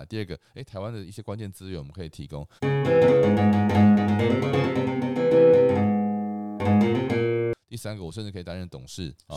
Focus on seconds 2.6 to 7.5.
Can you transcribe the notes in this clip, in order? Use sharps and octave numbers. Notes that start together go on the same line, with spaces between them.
C#3
C3 E3
C3
C#3
G#2
G#2
G#2
G2
G#2
G#2
G#2
A#2
C3
C#3
C#3 F3
C3
C3
C3
C3
C3 E3
C3 E3
C3
G2
G#2
G2
G#2
A#2
C3
A#2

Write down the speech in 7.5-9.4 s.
第三个，我甚至可以担任董事啊。